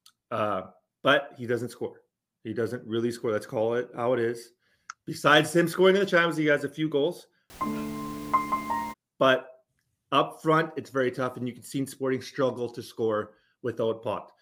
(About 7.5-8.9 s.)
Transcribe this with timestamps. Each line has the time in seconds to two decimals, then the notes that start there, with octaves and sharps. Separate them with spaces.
7.61 D2 D3 A3 C6
8.33 C6
8.52 C6
8.70 A#5